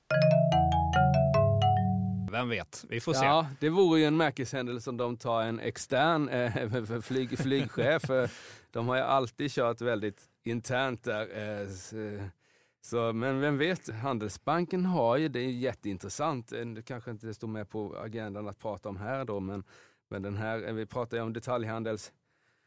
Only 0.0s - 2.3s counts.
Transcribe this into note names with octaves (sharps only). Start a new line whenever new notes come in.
C#3 E3 D#5
D#5
E5
E2 F#5
G#5
C#3 F#3 F#5
E5
G#2 E5
F#5
F#3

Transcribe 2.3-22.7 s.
Vem vet? Vi får se. Ja, det vore ju en märkeshändelse om de tar en extern eh, flyg, flygchef. de har ju alltid kört väldigt internt där. Eh, så, men vem vet, Handelsbanken har ju, det är jätteintressant, eh, det kanske inte står med på agendan att prata om här då, men, men den här, vi pratar ju om detaljhandels